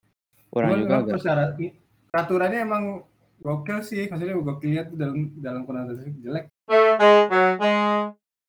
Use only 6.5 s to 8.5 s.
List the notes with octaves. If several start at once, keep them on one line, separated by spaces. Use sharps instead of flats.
A3
G#3
F#3
G#3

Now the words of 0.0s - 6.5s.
Orang Cuman juga memang agak persyarat i- peraturannya emang gokil sih. Maksudnya gokil lihat tuh dalam dalam konotasi jelek